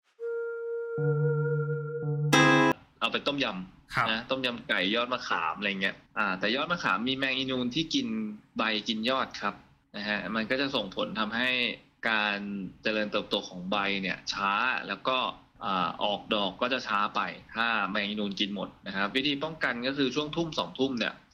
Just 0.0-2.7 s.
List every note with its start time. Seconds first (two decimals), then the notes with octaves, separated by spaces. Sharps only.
0.20 A#4
0.98 D3
2.02 D3
2.32 C4 E4 G#4